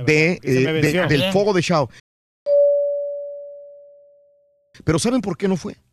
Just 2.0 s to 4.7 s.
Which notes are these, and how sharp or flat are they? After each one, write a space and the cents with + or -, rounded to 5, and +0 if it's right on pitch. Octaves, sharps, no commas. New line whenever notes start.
D5 -40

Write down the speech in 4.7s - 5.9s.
Pero ¿saben por qué no fue?